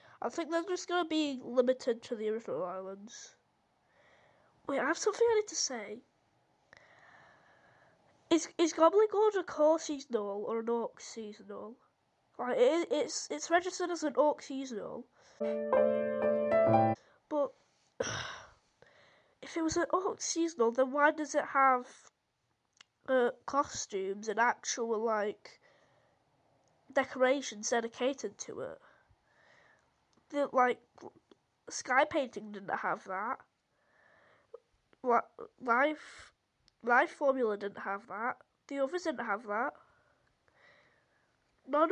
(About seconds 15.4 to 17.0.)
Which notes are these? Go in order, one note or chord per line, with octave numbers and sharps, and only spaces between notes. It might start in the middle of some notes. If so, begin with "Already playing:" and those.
Already playing: A3 D5
C5
A3 D5
A3 D5
E5
A2
G5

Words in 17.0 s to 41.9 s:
but if it was an Orc seasonal, then why does it have uh, costumes and actual like decorations dedicated to it? The, like sky painting didn't have that. Life Life Formula didn't have that. The others didn't have that. None